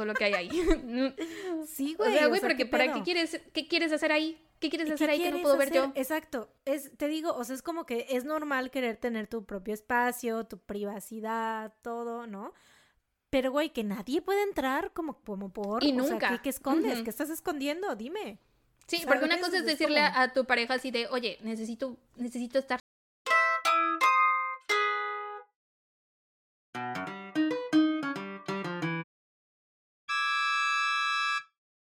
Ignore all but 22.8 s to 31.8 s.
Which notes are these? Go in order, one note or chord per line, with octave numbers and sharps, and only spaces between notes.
C5 E5
E4 D#6
C5 D#6
G#4 B4
B2
F#2
G3
D#4
B4
D#4
C#4
G3
G3
F3
E3
D6 E6 G#6